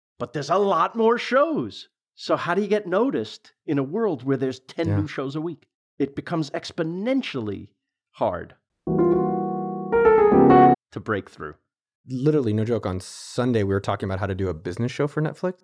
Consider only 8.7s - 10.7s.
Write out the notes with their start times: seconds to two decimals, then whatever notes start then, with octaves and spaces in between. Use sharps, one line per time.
8.87 E3 G3 A#3 F#4
8.98 F4
9.12 F#4
9.92 A#4
10.05 A4
10.18 G#4
10.32 C#3 F3 G#3 B3 G4
10.50 F#4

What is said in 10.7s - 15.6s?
to break through. Literally, no joke. On Sunday, we were talking about how to do a business show for Netflix.